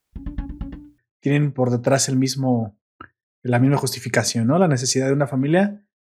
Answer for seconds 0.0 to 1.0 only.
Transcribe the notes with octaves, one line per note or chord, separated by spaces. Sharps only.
C#4
D4
C#4
D4
C#4
D4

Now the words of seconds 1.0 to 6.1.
tienen por detrás el mismo, la misma justificación, ¿no? La necesidad de una familia